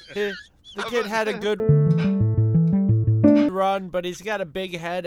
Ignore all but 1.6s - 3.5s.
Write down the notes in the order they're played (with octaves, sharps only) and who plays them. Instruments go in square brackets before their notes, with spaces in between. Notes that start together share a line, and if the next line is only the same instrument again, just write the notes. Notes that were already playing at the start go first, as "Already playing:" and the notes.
Already playing: [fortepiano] A3
[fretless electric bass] D3
E3
G3
A2
A2
E3
G3
A2
A2
[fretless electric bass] A3 [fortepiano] D4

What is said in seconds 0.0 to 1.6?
The kid had a good